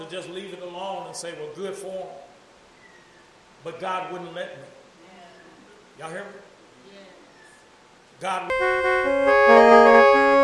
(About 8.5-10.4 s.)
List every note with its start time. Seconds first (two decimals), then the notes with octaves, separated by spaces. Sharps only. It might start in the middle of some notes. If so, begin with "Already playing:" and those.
Already playing: C5
8.60 F#4
8.83 F#4
9.05 C#4
9.26 G#4 C#5
9.48 A#3
9.56 D#5
9.71 G#4
9.85 C#5
9.93 G#4
10.14 C#4